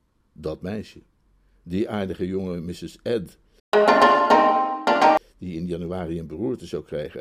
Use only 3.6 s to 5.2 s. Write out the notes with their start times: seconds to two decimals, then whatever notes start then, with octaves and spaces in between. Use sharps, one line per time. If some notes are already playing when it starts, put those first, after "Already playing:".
3.73 G#3
3.88 D4 F4
4.02 D4 F4
4.30 C4 D#4
4.87 D4 F4
5.02 D#4 G4